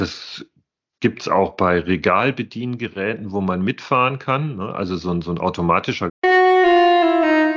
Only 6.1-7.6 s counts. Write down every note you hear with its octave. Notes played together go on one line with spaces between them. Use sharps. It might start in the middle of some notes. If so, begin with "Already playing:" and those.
F#4
F4
E4
D#4